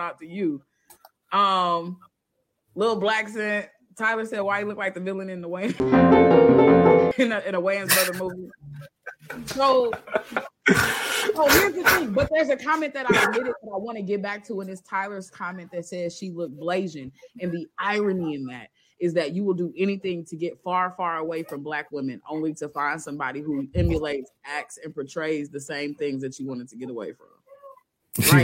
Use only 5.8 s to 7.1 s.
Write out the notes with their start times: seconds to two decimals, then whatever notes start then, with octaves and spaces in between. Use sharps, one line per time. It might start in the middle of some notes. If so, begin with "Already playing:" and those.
Already playing: C3
5.92 F2 C4
6.11 F2 A4
6.30 E3 A#4
6.49 C3
6.58 A4
6.67 F2
6.85 E3 A4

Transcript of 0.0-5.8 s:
out to you. Um, Little black said Tyler said why he looked like the villain in the Wayne